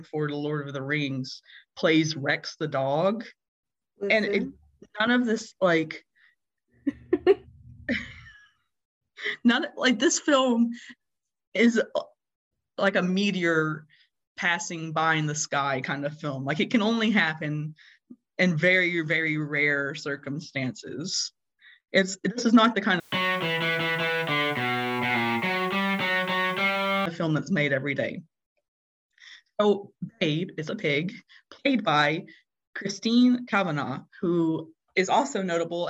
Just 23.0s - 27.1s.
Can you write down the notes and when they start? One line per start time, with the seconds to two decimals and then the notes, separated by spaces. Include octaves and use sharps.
23.14 F#3
23.42 E3
23.62 E3
23.80 E3
24.00 E3
24.29 D3
24.57 B2
25.03 B2
25.14 A#2
25.43 F#3
25.72 G3
26.01 F#3
26.29 F#3
26.58 G3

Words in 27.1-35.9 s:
of film that's made every day. So, Babe is a pig played by Christine Cavanaugh, who is also notable